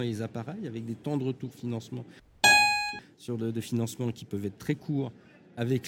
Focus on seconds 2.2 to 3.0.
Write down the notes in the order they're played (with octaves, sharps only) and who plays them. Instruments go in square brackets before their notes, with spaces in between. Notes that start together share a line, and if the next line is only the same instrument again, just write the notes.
[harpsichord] G#5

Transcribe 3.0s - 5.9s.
sur de, de financement qui peuvent être très courts avec